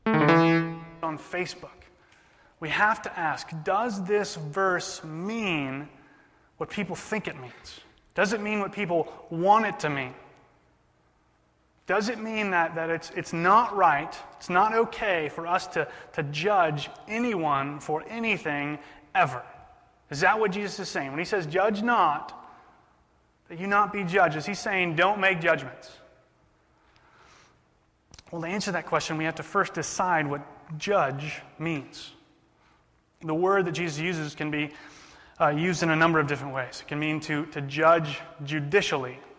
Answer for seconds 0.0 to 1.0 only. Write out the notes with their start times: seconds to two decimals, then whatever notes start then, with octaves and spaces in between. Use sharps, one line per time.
0.06 A3
0.14 D#3
0.21 D3
0.28 E3